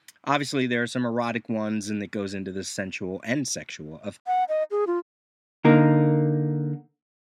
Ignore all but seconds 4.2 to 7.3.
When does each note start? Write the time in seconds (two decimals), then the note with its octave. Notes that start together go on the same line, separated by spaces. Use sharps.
4.27 F#5
4.49 D#5
4.71 G#4
4.87 F4
5.65 D3 A#3 D#4 A#4